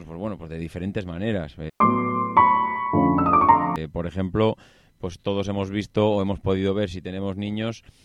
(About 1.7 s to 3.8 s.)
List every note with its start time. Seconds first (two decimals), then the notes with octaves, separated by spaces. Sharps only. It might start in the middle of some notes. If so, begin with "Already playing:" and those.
1.80 A2 F#3 B3 C6 D6
2.37 B5 C#6
2.93 F2 D3 F3 A3 C#4
3.18 E6
3.26 D#6
3.33 D6
3.41 C#6
3.48 A#5 C6